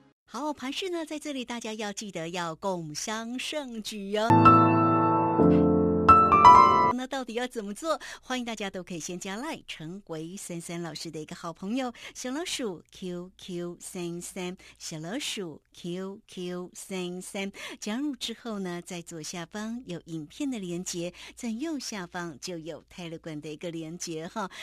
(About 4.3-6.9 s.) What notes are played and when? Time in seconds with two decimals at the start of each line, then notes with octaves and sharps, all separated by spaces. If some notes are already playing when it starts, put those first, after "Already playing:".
Already playing: A2 E3 B3 A5
4.45 E6
5.39 F2 D3 A3
6.09 E6
6.32 D6
6.45 B5
6.55 C6